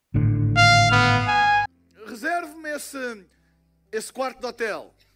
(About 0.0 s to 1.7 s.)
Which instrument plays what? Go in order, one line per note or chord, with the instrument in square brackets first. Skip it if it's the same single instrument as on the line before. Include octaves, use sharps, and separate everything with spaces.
[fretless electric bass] G#1 A2 D3
[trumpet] F5
B3
G#5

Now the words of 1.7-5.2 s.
reserve-me esse, esse quarto de hotel.